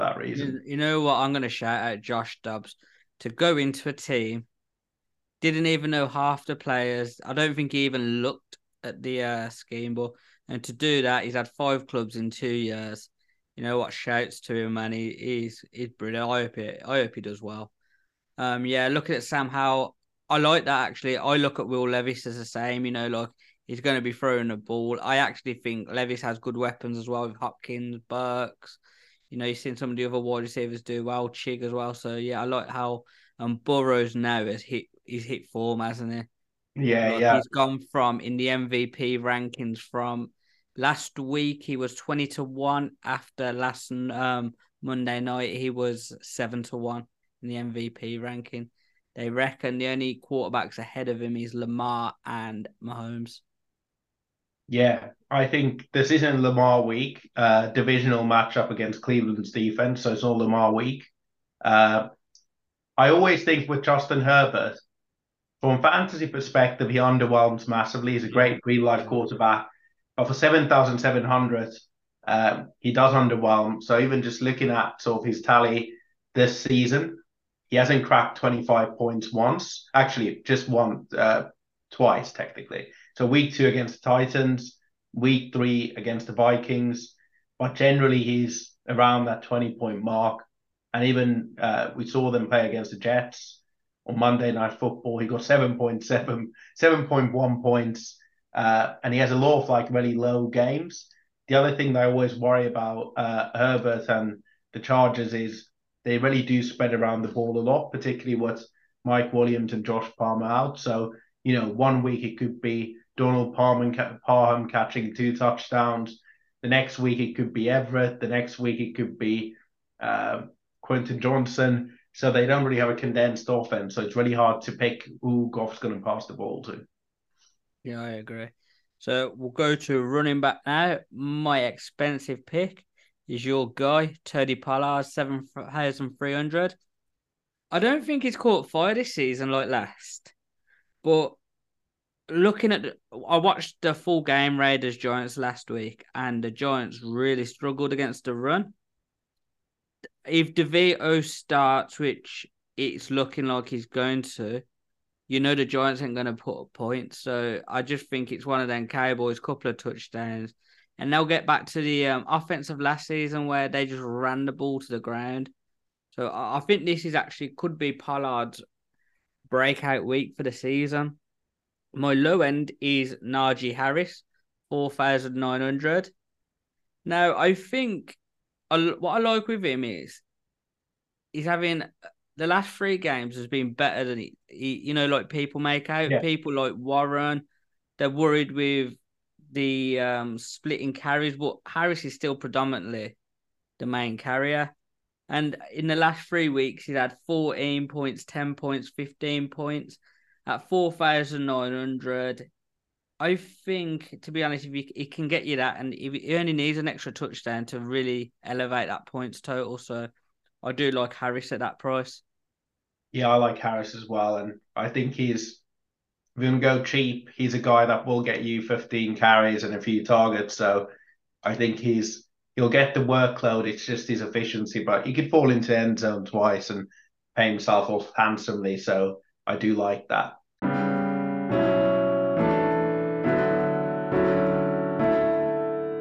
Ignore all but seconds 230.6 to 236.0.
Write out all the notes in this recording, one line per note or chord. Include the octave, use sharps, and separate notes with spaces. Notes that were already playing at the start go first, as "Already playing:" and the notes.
C#3 G3 B3
B2 F#3 C#4 E4
E3 A3 D4
D3 F#3 B3 E4
D3 F#3 C#4 E4
D3 A3 E4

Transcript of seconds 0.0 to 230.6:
that reason. You know what? I'm going to shout out Josh Dobbs to go into a team, didn't even know half the players. I don't think he even looked at the uh, scheme, but and to do that, he's had five clubs in two years. You know what? Shouts to him, man. He, he's he's brilliant. I hope he, I hope he does well. Um, yeah, looking at Sam Howell, I like that actually. I look at Will Levis as the same. You know, like he's going to be throwing the ball. I actually think Levis has good weapons as well with Hopkins, Burks, you know, you've seen some of the other wide receivers do well, Chig as well. So yeah, I like how um Burrows now has hit he's hit form, hasn't he? Yeah, like, yeah. He's gone from in the MVP rankings from Last week he was twenty to one. After last um, Monday night, he was seven to one in the MVP ranking. They reckon the only quarterbacks ahead of him is Lamar and Mahomes. Yeah, I think this isn't Lamar week. Uh, divisional matchup against Cleveland's defense, so it's all Lamar week. Uh, I always think with Justin Herbert, from fantasy perspective, he underwhelms massively. He's a great real life quarterback, but for seven thousand seven hundred, um, he does underwhelm. So even just looking at sort of his tally this season, he hasn't cracked twenty five points once. Actually, just one, uh, twice technically. So week two against the Titans, week three against the Vikings, but generally he's around that 20 point mark. And even uh, we saw them play against the Jets on Monday Night Football. He got 7.7, 7.1 points. Uh, and he has a lot of like really low games. The other thing that I always worry about uh, Herbert and the Chargers is they really do spread around the ball a lot, particularly with Mike Williams and Josh Palmer out. So, you know, one week it could be Donald Parham, Parham catching two touchdowns. The next week it could be Everett. The next week it could be uh, Quentin Johnston. So they don't really have a condensed offense. So it's really hard to pick who Goff's going to pass the ball to. Yeah, I agree. So we'll go to running back now. My expensive pick is your guy, Tony Pollard, 7,300. I don't think he's caught fire this season like last, but looking at, I watched the full game Raiders Giants last week, and the Giants really struggled against the run. If DeVito starts, which it's looking like he's going to, you know the Giants ain't going to put up points. So I just think it's one of them Cowboys, couple of touchdowns, and they'll get back to the um, offense of last season where they just ran the ball to the ground. So I, I think this is actually could be Pollard's breakout week for the season. My low end is Najee Harris, 4,900. Now, I think what I like with him is he's having the last three games has been better than he, he you know, like people make out. Yeah. People like Warren, they're worried with the um, splitting carries, but Harris is still predominantly the main carrier. And in the last three weeks, he's had 14 points, 10 points, 15 points at 4,900. I think, to be honest, if he, he can get you that, and if he only needs an extra touchdown to really elevate that points total. So I do like Harris at that price. Yeah, I like Harris as well. And I think he's, if you go cheap, he's a guy that will get you 15 carries and a few targets. So I think he's, he'll get the workload. It's just his efficiency, but he could fall into end zone twice and pay himself off handsomely. So I do like that.